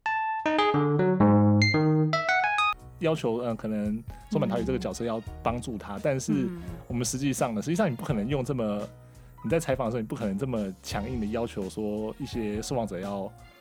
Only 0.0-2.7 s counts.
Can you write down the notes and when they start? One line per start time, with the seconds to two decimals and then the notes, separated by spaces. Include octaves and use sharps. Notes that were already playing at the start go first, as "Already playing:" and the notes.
0.06 A5
0.46 D#4
0.59 G#4
0.74 D3
0.99 F#3
1.20 G#2
1.62 C7
1.74 D#3
2.13 E5
2.29 F#5
2.44 G#5
2.58 D#6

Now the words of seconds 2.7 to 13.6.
要求，嗯、呃，可能松坂桃李这个角色要帮助他，嗯、但是我们实际上呢，实际上你不可能用这么你在采访的时候，你不可能这么强硬的要求说一些受访者要。